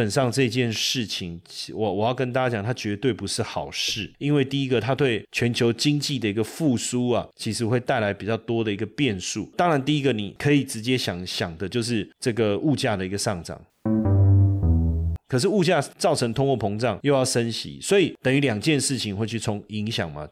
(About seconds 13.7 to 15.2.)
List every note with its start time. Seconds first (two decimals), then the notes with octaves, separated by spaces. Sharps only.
13.85 A2
14.05 G2
14.63 E2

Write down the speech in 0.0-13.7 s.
本上这件事情，我我要跟大家讲，它绝对不是好事。因为第一个，它对全球经济的一个复苏啊，其实会带来比较多的一个变数。当然，第一个你可以直接想想的就是这个物价的一个上涨。